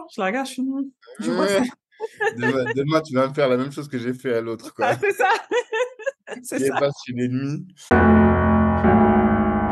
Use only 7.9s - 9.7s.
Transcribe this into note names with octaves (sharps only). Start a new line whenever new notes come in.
F1 D2 F#6
G#1 D2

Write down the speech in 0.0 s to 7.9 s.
Hein. Je la regarde, je suis, je vois ça. demain, tu vas me faire la même chose que j'ai fait à l'autre, quoi. Ah, c'est ça. c'est ça. pas chez l'ennemi,